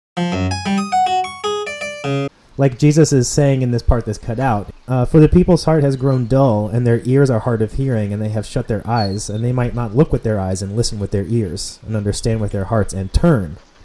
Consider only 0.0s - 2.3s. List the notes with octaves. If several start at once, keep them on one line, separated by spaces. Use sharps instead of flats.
F3
F#2
G#5
G3
D#6
F#5
F#4
C#6
G#4
D5
D5
C#3